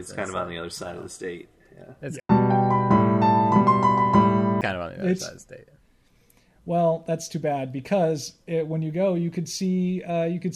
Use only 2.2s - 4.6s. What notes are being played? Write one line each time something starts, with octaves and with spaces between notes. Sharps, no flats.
B2 G3 A5
G5
B5
A2 G3 B5
A5
B2 G3 B5
C6
B5
B5
A2 G3 B5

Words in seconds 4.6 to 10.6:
kind of on the other It's- side of the state. Well, that's too bad because it, when you go, you could see uh, you could